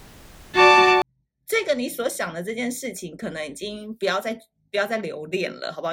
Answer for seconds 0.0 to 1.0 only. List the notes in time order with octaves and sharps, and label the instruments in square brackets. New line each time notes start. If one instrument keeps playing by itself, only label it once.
[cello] F#4 D5 [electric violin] A5 D6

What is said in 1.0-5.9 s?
这个你所想的这件事情，可能已经不要再不要再留恋了，好不好？